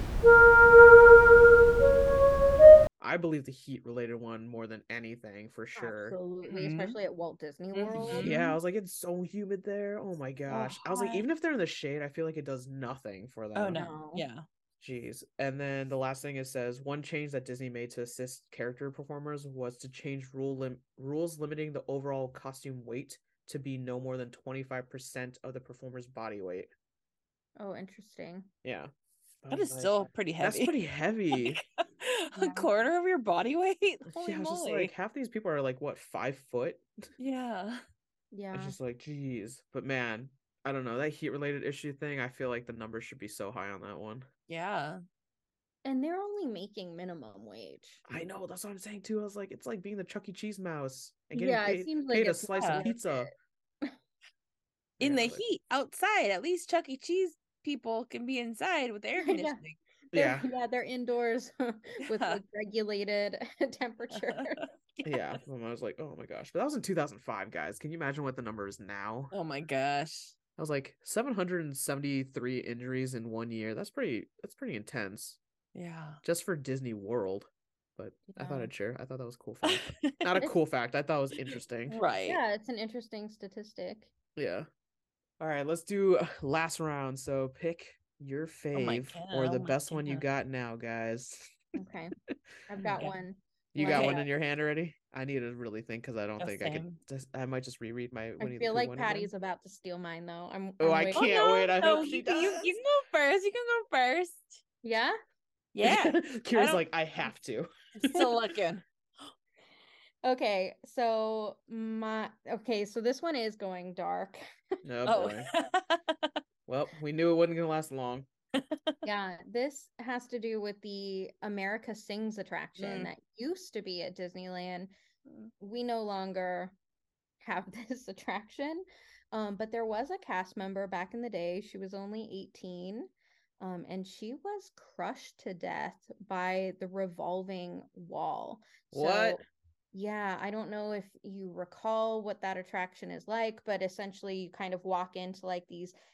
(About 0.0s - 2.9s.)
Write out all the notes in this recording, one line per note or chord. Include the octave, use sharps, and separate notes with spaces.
A#4
C#5
D#5